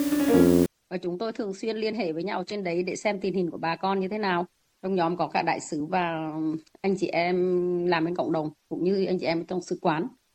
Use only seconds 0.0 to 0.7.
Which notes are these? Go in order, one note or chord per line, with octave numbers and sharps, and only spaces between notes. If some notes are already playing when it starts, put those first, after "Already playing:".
Already playing: C#4 D4
D4
C#4
A#3
F2 C#4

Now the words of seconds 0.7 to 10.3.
và chúng tôi thường xuyên liên hệ với nhau trên đấy để xem tình hình của bà con như thế nào. Trong nhóm có cả đại sứ và anh chị em làm bên cộng đồng cũng như anh chị em trong sứ quán